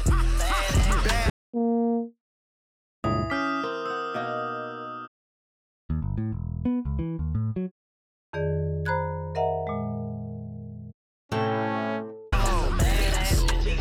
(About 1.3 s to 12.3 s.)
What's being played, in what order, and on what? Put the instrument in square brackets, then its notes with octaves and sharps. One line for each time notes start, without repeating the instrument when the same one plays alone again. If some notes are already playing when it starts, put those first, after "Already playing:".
[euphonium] A#3
[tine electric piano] C#2 G2 A#2 [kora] E3 [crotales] D#6
[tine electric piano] C#4 B6 [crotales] D6 F6 G6
[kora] C4 [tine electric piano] A#4
[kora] C5 F#5 [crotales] E6
[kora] B2 A#3 D#4
[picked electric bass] D#2
G1
A2
E1
B3
C#2
E3
D#2
A2
F#3
[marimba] F2 D#3 G#4 D5
C5 A#5 B5 F#6 G#6
A#4 D#5 E5 F#5 A#5
A#2 G#3
[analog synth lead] A2 [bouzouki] C3 E4 G5 [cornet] C#4 [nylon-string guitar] A4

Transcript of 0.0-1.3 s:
Bad